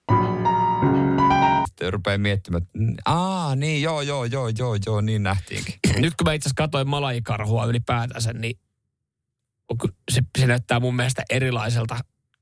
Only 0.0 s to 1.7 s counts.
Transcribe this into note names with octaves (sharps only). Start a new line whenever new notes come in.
A#1 A#2 F#3 B5
A#5
C#2 C#3 F#3
B5
G5
A#5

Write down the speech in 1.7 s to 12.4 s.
Sitten rupeaa miettimään, että aa, niin, joo, joo, joo, joo, joo, niin nähtiinkin. Nyt kun mä itse asiassa katsoin malajikarhua ylipäätänsä, niin se, se näyttää mun mielestä erilaiselta